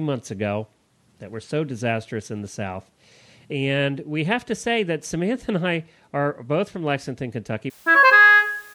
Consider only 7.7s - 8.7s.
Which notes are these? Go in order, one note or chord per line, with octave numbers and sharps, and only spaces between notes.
E4
C#5
C5
G#4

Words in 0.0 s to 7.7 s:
months ago that were so disastrous in the South. And we have to say that Samantha and I are both from Lexington, Kentucky.